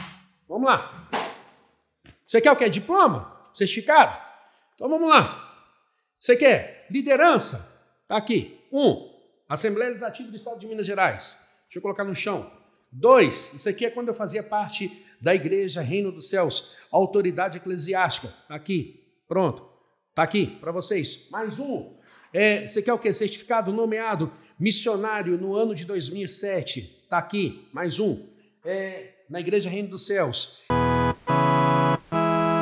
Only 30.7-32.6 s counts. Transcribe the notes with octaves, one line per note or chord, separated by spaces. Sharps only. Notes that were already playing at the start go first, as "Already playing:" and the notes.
Already playing: E2 B2 B3 G#4 B4
C#3 E3 B3 G#4 B4
E3 G#3 E4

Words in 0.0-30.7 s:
Vamos lá. Você quer o quê? Diploma? Certificado? Então vamos lá. Você quer liderança? Tá aqui. Um, Assembleia Legislativa do Estado de Minas Gerais. Deixa eu colocar no chão. Dois, isso aqui é quando eu fazia parte da igreja Reino dos Céus, autoridade eclesiástica. Tá aqui. Pronto. Está aqui para vocês. Mais um. É, você quer o quê? Certificado nomeado missionário no ano de 2007. Está aqui. Mais um. É, na Igreja Reino dos Céus.